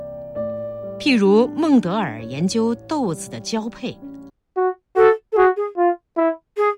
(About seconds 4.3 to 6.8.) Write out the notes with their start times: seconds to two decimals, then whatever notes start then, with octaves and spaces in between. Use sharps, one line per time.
4.57 F#4
4.96 F#4 A4
5.32 A4
5.36 F#4 G#4
5.56 G#4
5.77 F4
6.17 E4
6.57 G#4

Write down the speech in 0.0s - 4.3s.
譬如孟德尔研究豆子的交配，